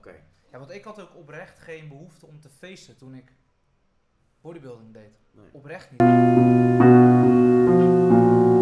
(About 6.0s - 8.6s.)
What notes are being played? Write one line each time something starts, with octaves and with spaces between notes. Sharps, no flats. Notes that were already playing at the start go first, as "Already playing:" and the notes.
Already playing: B2 F4
B2
B2 F#4
B2
F3
A#2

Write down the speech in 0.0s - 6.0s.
Oké, Ja, want ik had ook oprecht geen behoefte om te feesten toen ik bodybuilding deed. nee. Oprecht niet.